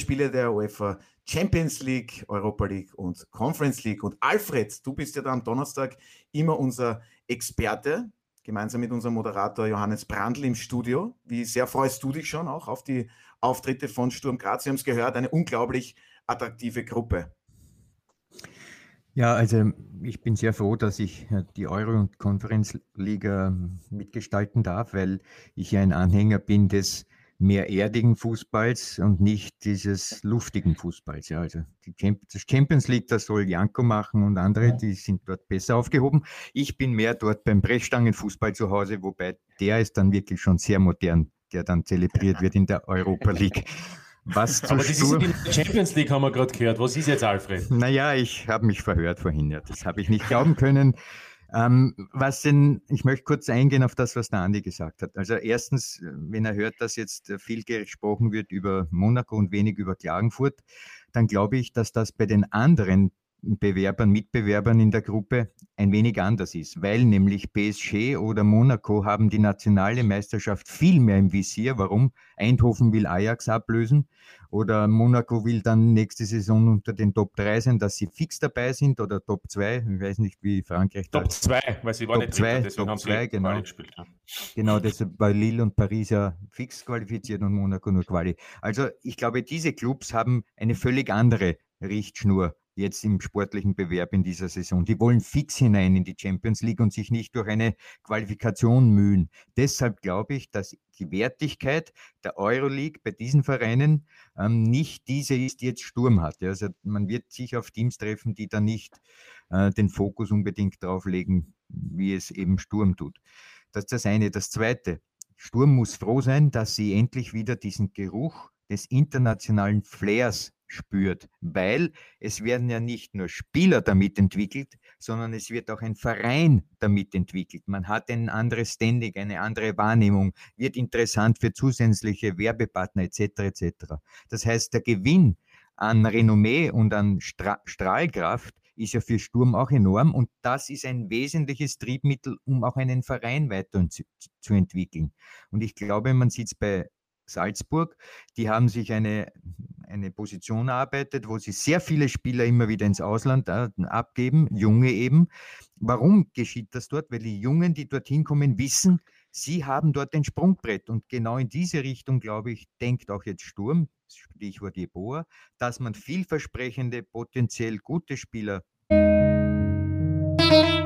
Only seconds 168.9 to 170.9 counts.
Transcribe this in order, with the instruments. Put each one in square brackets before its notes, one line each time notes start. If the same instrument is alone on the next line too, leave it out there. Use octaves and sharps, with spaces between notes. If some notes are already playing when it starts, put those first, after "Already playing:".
Already playing: [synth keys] E2 G#3 [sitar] D#4
[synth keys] C#3
F#2
D#3
[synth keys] F#2 [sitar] E4
[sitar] D#4
E4